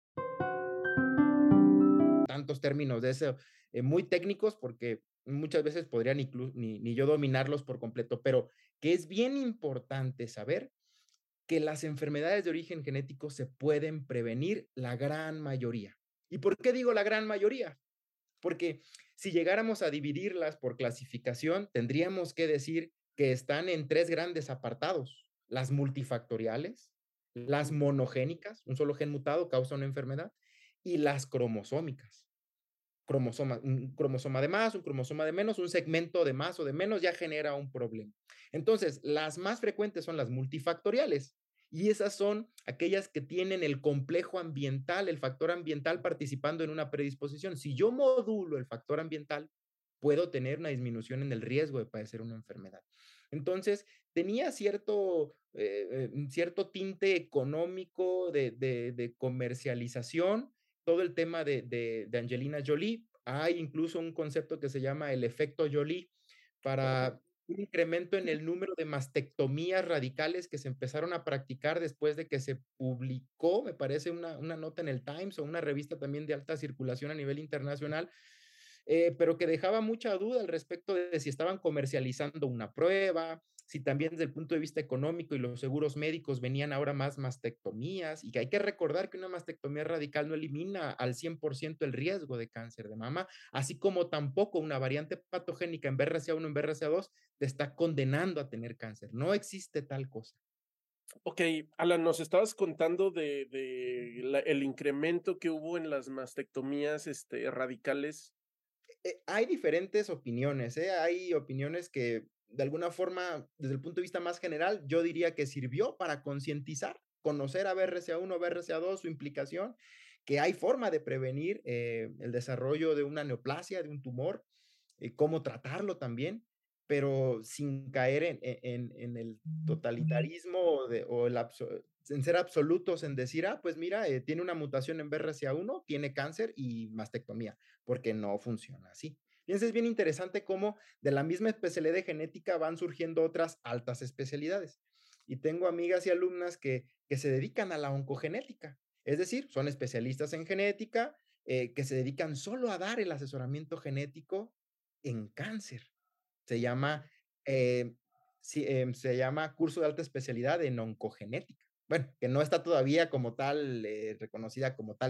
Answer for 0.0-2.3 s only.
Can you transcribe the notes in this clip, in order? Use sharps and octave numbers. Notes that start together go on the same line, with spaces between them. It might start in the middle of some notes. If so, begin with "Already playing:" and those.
C5
F#4
G6
C4
D4
G3
E6
E4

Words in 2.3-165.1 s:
tantos términos de eso, eh, muy técnicos, porque muchas veces podría ni, ni, yo dominarlos por completo, pero que es bien importante saber que las enfermedades de origen genético se pueden prevenir la gran mayoría. ¿Y por qué digo la gran mayoría? Porque si llegáramos a dividirlas por clasificación, tendríamos que decir que están en tres grandes apartados, las multifactoriales, las monogénicas, un solo gen mutado causa una enfermedad, y las cromosómicas. Cromosoma, un cromosoma de más, un cromosoma de menos, un segmento de más o de menos ya genera un problema. Entonces, las más frecuentes son las multifactoriales y esas son aquellas que tienen el complejo ambiental, el factor ambiental participando en una predisposición. Si yo modulo el factor ambiental, puedo tener una disminución en el riesgo de padecer una enfermedad. Entonces, tenía cierto, eh, eh, cierto tinte económico de, comercialización, todo el tema de, Angelina Jolie. Hay incluso un concepto que se llama el efecto Jolie para un incremento en el número de mastectomías radicales que se empezaron a practicar después de que se publicó, me parece, una, una nota en el Times o una revista también de alta circulación a nivel internacional, eh, pero que dejaba mucha duda al respecto de si estaban comercializando una prueba, si también desde el punto de vista económico y los seguros médicos venían ahora más mastectomías y que hay que recordar que una mastectomía radical no elimina al 100% el riesgo de cáncer de mama, así como tampoco una variante patogénica en BRCA1 en BRCA2 te está condenando a tener cáncer. No existe tal cosa. Ok, Alan, nos estabas contando de, el incremento que hubo en las mastectomías este, radicales eh, hay diferentes opiniones, ¿eh? Hay opiniones que de alguna forma, desde el punto de vista más general, yo diría que sirvió para concientizar, conocer a BRCA1, BRCA2, su implicación, que hay forma de prevenir eh, el desarrollo de una neoplasia, de un tumor, cómo tratarlo también, pero sin caer en, en, en el totalitarismo de, o el, en ser absolutos en decir, ah, pues mira, eh, tiene una mutación en BRCA1, tiene cáncer y mastectomía, porque no funciona así. Fíjense, es bien interesante cómo de la misma especialidad de genética van surgiendo otras altas especialidades. Y tengo amigas y alumnas que, que se dedican a la oncogenética, es decir, son especialistas en genética, eh, que se dedican solo a dar el asesoramiento genético en cáncer. Se llama, eh, em, se llama curso de alta especialidad en oncogenética bueno, que no está todavía como tal, eh, reconocida como tal,